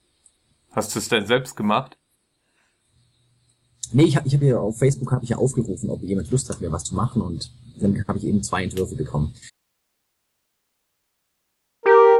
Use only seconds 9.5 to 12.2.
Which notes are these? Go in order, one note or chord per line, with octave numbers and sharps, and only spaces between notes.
G4 A#4